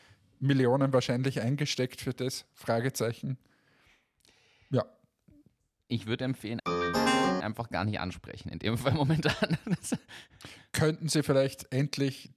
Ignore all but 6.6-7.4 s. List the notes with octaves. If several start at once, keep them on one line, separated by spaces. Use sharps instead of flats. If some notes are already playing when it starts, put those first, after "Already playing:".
F2 D6 D#6
D6 G6 A#6
D#2 C#3 G#4 C5 D#5 A5
C4
F#2